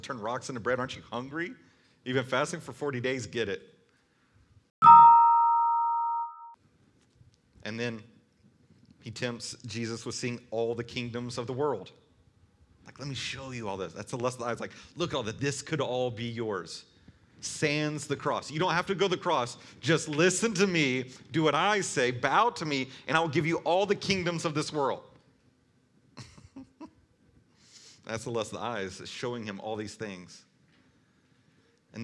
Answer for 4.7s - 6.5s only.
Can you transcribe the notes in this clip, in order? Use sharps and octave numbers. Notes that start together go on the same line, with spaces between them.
A#5 D#6 E6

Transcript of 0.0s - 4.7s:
turn rocks into bread? Aren't you hungry? You've been fasting for 40 days, get it.